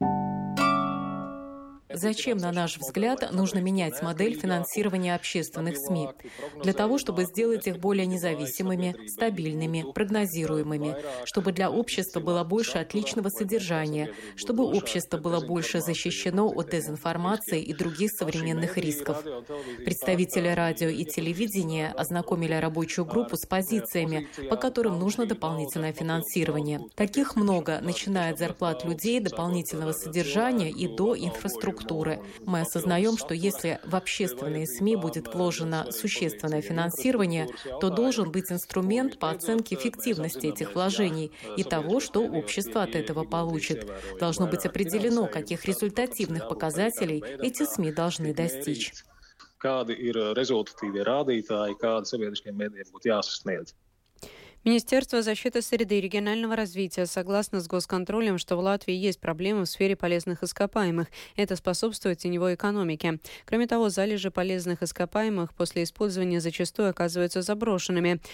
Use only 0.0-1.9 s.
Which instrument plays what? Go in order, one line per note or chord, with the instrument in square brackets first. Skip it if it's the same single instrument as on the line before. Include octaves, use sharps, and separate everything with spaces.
[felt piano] G1 F#5 A5
[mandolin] C#4 E5 D6